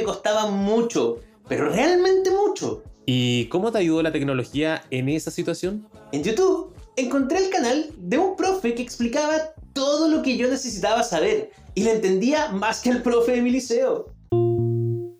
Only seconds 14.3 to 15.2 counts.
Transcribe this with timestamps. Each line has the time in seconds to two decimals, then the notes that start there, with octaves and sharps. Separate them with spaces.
14.32 A#2 F4
14.58 A#2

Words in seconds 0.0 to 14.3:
costaba mucho, pero realmente mucho. ¿Y cómo te ayudó la tecnología en esa situación? En YouTube encontré el canal de un profe que explicaba todo lo que yo necesitaba saber y le entendía más que el profe de mi liceo.